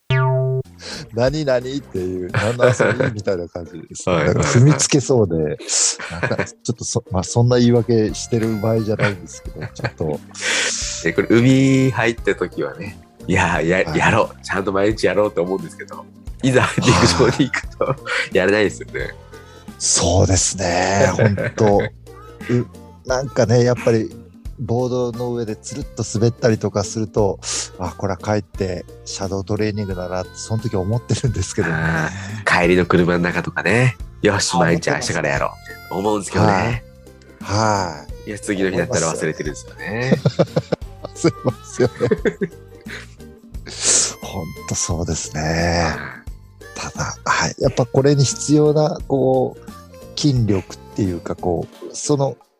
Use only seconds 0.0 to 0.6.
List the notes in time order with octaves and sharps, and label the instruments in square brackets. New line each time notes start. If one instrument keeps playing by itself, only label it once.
[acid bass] C3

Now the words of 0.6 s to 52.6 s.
何々っていう、何の遊びみたいな感じです、ね。はいだから踏みつけそうで、なんかちょっとそ、まあそんな言い訳してる場合じゃないんですけど、ちょっと、で、これ、海入った時はね、いや、や、はいやろう。ちゃんと毎日やろうと思うんですけど、いざ陸上に行くとやれないですよね。そうですね。本当うなんかね、やっぱり、ボードの上でつるっと滑ったりとかすると、あ、これは帰ってシャドートレーニングだなって、その時思ってるんですけどね。あ帰りの車の中とかね、よし、毎日明日からやろう。思うんですけどね。はい。いや、次の日だったら忘れてるんですよね。すいますよね。本当そうですね。ただ、はい。やっぱこれに必要な、こう、筋力っていうか、こう、その